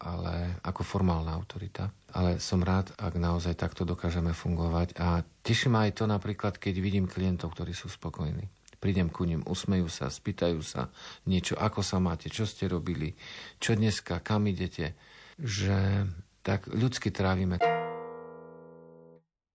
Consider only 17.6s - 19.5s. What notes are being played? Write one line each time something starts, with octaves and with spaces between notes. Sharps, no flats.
E2 A#4 F5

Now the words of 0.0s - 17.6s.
ale ako formálna autorita. Ale som rád, ak naozaj takto dokážeme fungovať. A teší ma aj to napríklad, keď vidím klientov, ktorí sú spokojní. Prídem ku ním, usmejú sa, spýtajú sa niečo, ako sa máte, čo ste robili, čo dneska, kam idete. Že tak ľudsky trávime